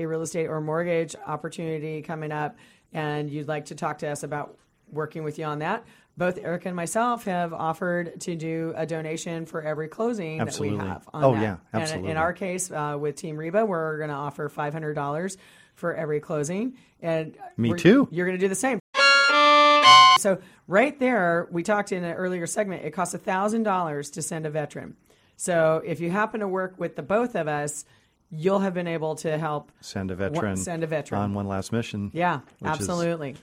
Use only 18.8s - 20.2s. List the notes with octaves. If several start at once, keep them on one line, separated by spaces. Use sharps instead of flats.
C#5 F6
D4
F#5 C6